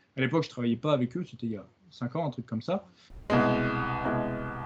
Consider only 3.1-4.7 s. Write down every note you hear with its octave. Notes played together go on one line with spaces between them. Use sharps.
C2 B2 G#3
C2 B2 G#3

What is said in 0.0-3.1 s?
À l'époque, je travaillais pas avec eux, c'était il y a 5 ans, un truc comme ça.